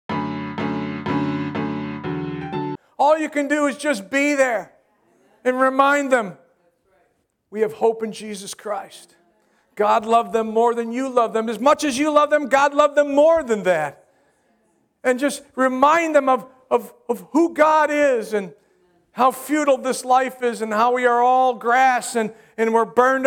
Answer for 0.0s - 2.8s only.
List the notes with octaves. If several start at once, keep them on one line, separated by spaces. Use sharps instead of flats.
F#2 D3 A3 C#4 B5
F#2 D3 A3 C#4
F#2 D3 A3 C#4 B5
F#2 D3 A3 C#4
E2 D3 F#3
G5
D3 F#3 A5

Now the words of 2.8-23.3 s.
All you can do is just be there and remind them we have hope in Jesus Christ. God loved them more than you love them. As much as you love them, God loved them more than that. And just remind them of, of, of who God is and how futile this life is and how we are all grass and, and we're burned